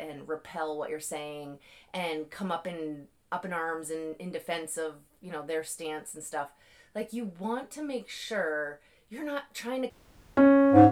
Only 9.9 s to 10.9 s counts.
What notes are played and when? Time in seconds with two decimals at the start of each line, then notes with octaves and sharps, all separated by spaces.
10.37 C#4
10.73 G#2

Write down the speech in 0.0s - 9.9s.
and repel what you're saying and come up in up in arms and in defense of, you know, their stance and stuff. Like you want to make sure you're not trying to